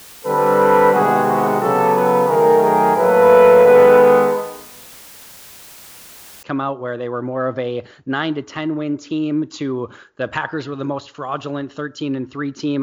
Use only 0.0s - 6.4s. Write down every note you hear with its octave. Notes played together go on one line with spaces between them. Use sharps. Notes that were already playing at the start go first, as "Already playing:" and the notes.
D3 G3 C4 A4 B4
C3 D#3 G#3 B3 F#4 G#4
F#4 G#4
C#3 F#3 B3 G4 A4
A4 B4
D#3 F#3 A3 G#4 A#4
G#4 A#4
A2 F#3 A#3 A4 B4
D#3 G#3 B3